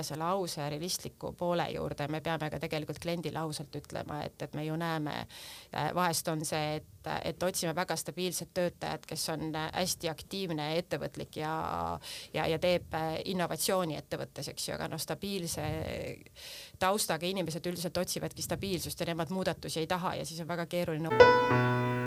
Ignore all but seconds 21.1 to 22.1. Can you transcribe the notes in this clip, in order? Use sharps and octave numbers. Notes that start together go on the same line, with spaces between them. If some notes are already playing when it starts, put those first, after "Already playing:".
Already playing: B2 A4
B4
B2